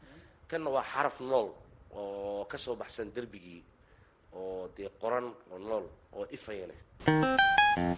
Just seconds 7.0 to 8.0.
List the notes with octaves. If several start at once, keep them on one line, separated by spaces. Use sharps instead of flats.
D#3
C4
G5
G#5
F2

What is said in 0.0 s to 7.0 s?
Kanna waa xaraf nool oo ka soo baxsan derbigii oo dee qoran oo nool oo ifayane.